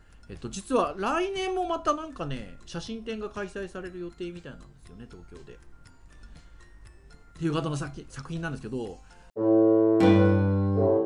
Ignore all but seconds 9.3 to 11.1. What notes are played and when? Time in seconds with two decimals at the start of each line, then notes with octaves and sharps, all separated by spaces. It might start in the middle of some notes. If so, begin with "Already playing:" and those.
9.37 A2
10.00 G2 B4
10.76 C2 A2